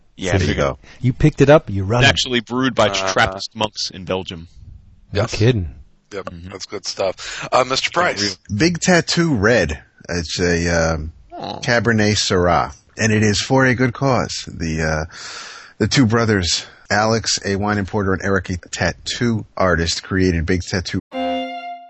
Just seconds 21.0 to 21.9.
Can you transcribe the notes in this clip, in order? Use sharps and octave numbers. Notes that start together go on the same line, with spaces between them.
C4 F5